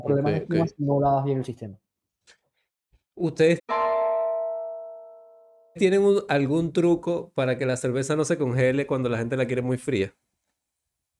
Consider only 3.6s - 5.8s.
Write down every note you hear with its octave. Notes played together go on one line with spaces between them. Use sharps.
A#4 D5 E5 G#5 A5 C6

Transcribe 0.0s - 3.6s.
problemas ok, de espuma ok. si no lavas bien el sistema. ¿Ustedes